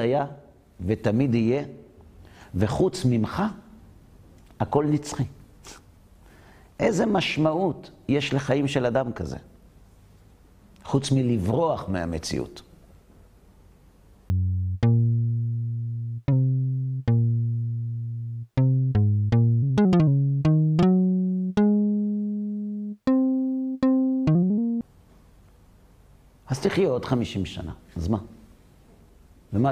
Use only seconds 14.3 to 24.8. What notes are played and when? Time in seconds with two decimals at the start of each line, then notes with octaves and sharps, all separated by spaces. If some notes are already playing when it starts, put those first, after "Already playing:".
Already playing: F#2
14.83 A#2
16.28 C#3
16.32 C3
17.08 A#2
18.57 C3
18.95 G#2
19.32 A#2
19.62 C#3
19.70 C3
19.78 G#3
19.85 F#3
19.93 F3
20.00 D#3
20.07 C#3
20.45 D#3
20.79 F3
20.83 F#3
21.57 G#3
23.07 C4
23.83 C4
24.27 D#3
24.35 F3
24.43 F#3
24.50 G#3
24.58 A#3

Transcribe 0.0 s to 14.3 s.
היה ותמיד יהיה, וחוץ ממך, הכל נצחי. איזה משמעות יש לחיים של אדם כזה? חוץ מלברוח מהמציאות.